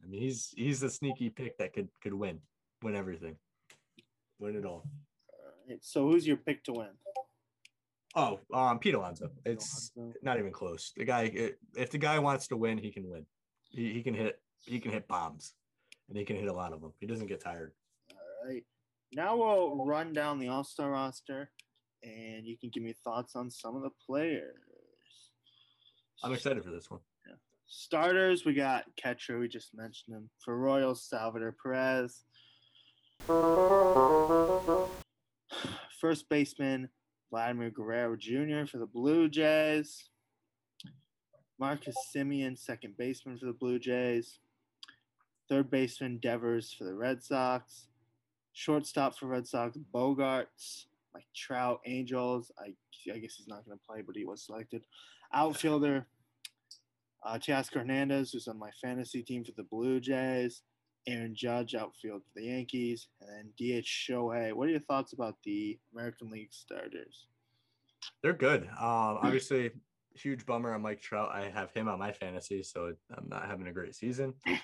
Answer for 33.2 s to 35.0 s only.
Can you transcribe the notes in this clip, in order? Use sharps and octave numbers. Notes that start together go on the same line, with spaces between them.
E3
E3
F#3
G3
F#3
C3
D#3
E3
F#3
E3
F#3